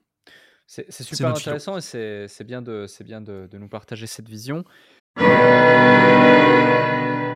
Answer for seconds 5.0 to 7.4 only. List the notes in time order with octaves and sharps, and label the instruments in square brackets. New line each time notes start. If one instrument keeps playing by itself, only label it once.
[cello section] B2 D3 D#3 G3 B4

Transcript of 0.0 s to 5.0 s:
c'est super intéressant et c'est bien, de, bien de, nous partager cette vision.